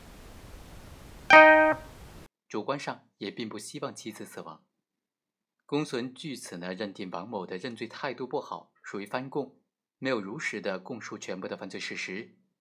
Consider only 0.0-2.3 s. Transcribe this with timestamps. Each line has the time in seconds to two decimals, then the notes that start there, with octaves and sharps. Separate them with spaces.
1.30 G5
1.33 D#4
1.36 D#5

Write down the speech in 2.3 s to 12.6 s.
主观上也并不希望妻子死亡。公诉人据此呢认定王某的认罪态度不好，属于翻供，没有如实的供述全部的犯罪事实，